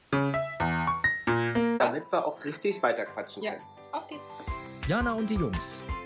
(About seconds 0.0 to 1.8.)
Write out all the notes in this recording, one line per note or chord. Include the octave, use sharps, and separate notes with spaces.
C#3
E5
E2
C#6
A#6
A#2
A#3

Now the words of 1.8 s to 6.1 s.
damit wir auch richtig weiterquatschen Ja, können. auf geht's. Jana und die Jungs.